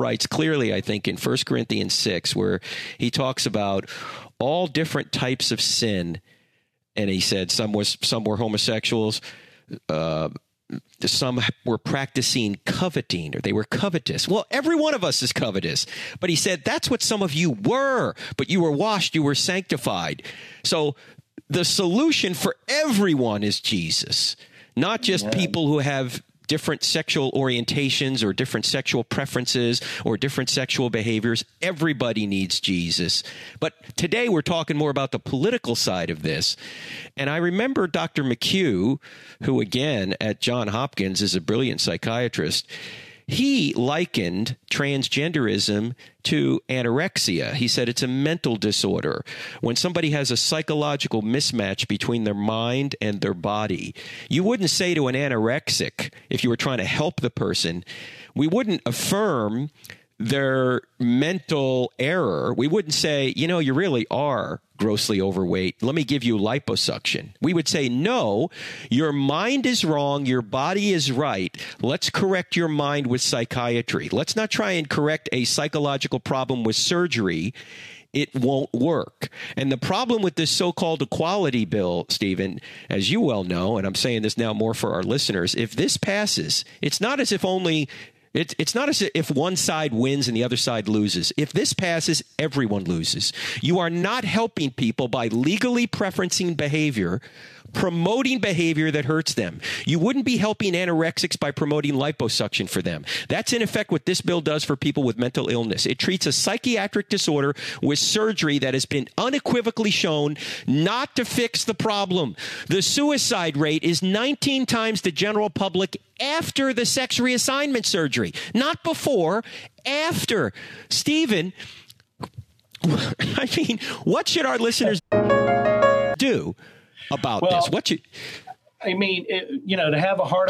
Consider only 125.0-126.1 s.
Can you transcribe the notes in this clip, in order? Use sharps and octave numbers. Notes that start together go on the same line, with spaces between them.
C2 A#2 G#3 D#5
C#5
F5
D#5
C#5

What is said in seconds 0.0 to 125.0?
writes clearly, I think, in 1 Corinthians 6, where he talks about all different types of sin. And he said some was some were homosexuals, uh, some were practicing coveting or they were covetous. Well, every one of us is covetous. But he said, that's what some of you were, but you were washed, you were sanctified. So the solution for everyone is Jesus, not just people who have different sexual orientations or different sexual preferences or different sexual behaviors. Everybody needs Jesus. But today we're talking more about the political side of this. And I remember Dr. McHugh, who again at John Hopkins is a brilliant psychiatrist he likened transgenderism to anorexia. He said it's a mental disorder. When somebody has a psychological mismatch between their mind and their body, you wouldn't say to an anorexic, if you were trying to help the person, we wouldn't affirm their mental error. We wouldn't say, you know, you really are grossly overweight. Let me give you liposuction. We would say, no, your mind is wrong. Your body is right. Let's correct your mind with psychiatry. Let's not try and correct a psychological problem with surgery. It won't work. And the problem with this so called equality bill, Stephen, as you well know, and I'm saying this now more for our listeners, if this passes, it's not as if only it's it's not as if one side wins and the other side loses. If this passes, everyone loses. You are not helping people by legally preferencing behavior, promoting behavior that hurts them. You wouldn't be helping anorexics by promoting liposuction for them. That's in effect what this bill does for people with mental illness. It treats a psychiatric disorder with surgery that has been unequivocally shown not to fix the problem. The suicide rate is 19 times the general public after the sex reassignment surgery, not before, after. Stephen, I mean, what should our listeners